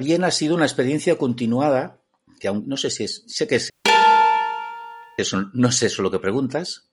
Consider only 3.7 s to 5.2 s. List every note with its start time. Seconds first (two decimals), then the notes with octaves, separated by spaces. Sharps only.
3.85 A#4 A5